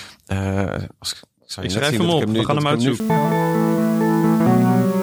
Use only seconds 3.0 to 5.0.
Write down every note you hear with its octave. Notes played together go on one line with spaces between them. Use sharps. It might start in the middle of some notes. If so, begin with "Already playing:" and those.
Already playing: A3
E3 A4
D3
E3
A4
A3
A3
A4
A3
E3
B2 F#3
G3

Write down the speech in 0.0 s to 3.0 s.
Eh, als ik, ik schrijf hem ik op. nu, We gaan hem uitzoeken.